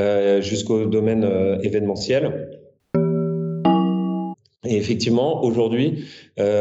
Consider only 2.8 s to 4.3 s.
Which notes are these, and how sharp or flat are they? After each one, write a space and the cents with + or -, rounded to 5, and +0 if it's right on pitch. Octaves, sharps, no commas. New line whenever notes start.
E3 +0 G4 +0
F#3 +0 E4 +0 G#5 -15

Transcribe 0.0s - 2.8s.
jusqu'au domaine événementiel.